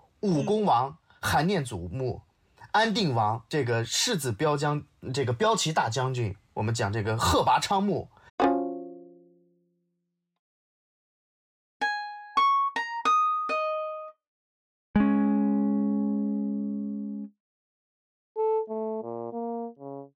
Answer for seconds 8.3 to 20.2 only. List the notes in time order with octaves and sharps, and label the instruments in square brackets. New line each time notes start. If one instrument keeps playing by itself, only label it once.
[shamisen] F3 C#4 F#4
[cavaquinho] G#5
C#6
A#5
D#6
D#5
[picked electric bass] G#3 C#4
[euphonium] A4
A3
A#2
A#3
C#3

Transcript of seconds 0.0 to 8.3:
武公王韩念祖墓，安定王这个世子彪将这个骠骑大将军，我们讲这个贺拔昌墓，